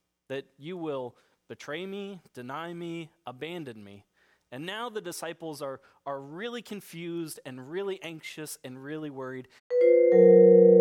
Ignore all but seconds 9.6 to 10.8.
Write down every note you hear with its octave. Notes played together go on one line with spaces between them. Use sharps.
B4
F4 C5
F#3 A#4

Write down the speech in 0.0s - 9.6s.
that you will betray me, deny me, abandon me. And now the disciples are, are really confused and really anxious and really worried.